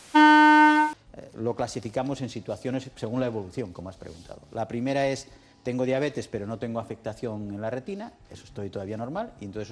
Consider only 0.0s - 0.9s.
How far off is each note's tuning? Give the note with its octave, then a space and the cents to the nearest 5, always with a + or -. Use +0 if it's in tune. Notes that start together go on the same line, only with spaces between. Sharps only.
D#4 -45